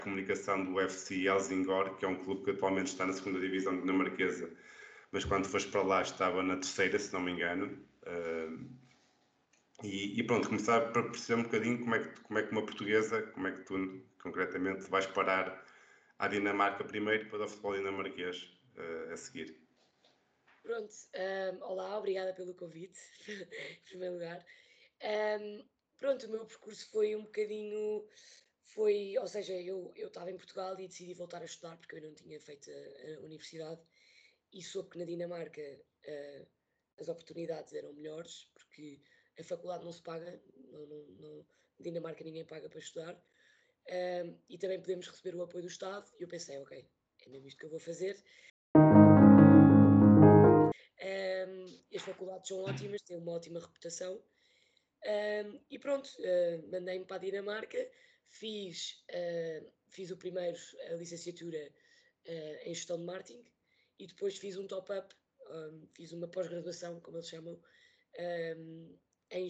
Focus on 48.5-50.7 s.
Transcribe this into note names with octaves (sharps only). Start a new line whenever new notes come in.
D#3 D#4
G#2 D#4
D#3
C#4
G#2
D#3 C#4
D#3
G#2
G#2
G#2
D#3
D#4 G#4
D#3
F4 A#4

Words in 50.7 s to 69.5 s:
Um, as faculdades são ótimas, têm uma ótima reputação, um, e pronto, uh, mandei-me para a Dinamarca, fiz, uh, fiz o primeiro, a licenciatura uh, em gestão de marketing, e depois fiz um top-up, fiz uma pós-graduação, como eles chamam, em